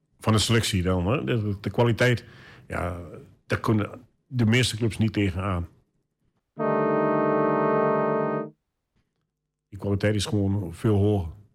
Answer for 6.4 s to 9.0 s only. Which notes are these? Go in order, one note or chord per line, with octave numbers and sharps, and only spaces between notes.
D3 D#3 G3 A3 D#4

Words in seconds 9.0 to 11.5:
Die kwaliteit is gewoon veel hoger.